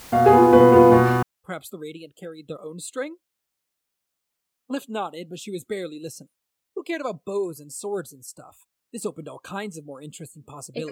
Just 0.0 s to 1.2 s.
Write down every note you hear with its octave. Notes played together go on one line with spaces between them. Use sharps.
B2 F5
G#4
B3 F4
B2 B4
B3 F4
B2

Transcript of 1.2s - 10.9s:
Perhaps the Radiant carried their own string? Lift nodded, but she was barely listening. Who cared about bows and swords and stuff? This opened all kinds of more interesting possibilities.